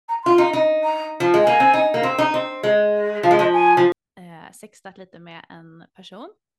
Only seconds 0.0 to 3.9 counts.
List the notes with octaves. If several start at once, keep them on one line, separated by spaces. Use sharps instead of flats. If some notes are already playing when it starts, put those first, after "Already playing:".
A#5
F4 C6
D#4
D#4
A#5
F3
G#3
A#3 G#5
C4
D#4
A#3
C4
D#4
C4
G#3
F3 F5
G#3
F3 D#5
G#5
F3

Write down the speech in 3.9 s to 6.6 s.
eh, sextat lite med en person